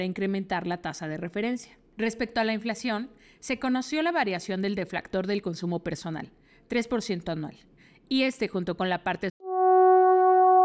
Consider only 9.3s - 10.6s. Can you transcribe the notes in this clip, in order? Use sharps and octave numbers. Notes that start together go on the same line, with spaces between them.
F#4